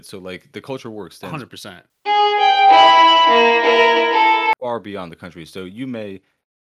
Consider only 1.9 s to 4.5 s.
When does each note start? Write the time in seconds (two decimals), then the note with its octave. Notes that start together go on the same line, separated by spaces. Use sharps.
2.05 G#4
2.39 G5
2.69 E4 B5
3.29 A#3
3.64 E4 A#4
4.13 A4